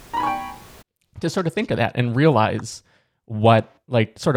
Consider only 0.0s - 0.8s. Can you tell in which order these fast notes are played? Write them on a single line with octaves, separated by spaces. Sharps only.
A#5 B5 G#5 C#6 G5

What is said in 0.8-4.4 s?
to sort of think of that and realize what like sort